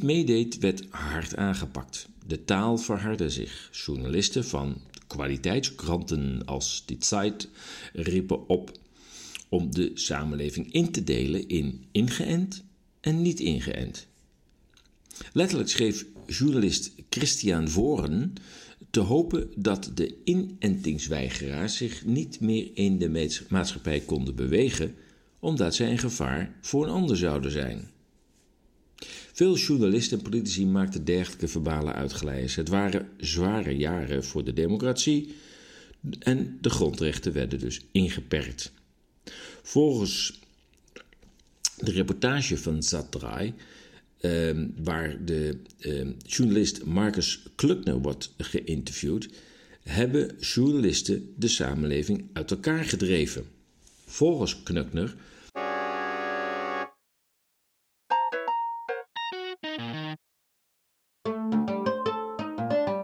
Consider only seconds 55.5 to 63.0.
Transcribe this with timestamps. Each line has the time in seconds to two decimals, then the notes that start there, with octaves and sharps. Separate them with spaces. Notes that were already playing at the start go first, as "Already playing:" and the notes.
55.56 G2 C#4 F#4 G#4 C#5 D5
58.10 C5 A5 A#5
58.32 E4 B4 C#5
58.48 A#5
58.88 A#4 C5 C#5 F#5
59.17 A#5
59.32 F#4
59.64 D#4
59.78 A#2
59.93 D#3
61.25 A3
61.52 D2
61.68 G3
61.86 C5
62.06 A4
62.39 D#4
62.58 A#2
62.70 D4
62.87 G3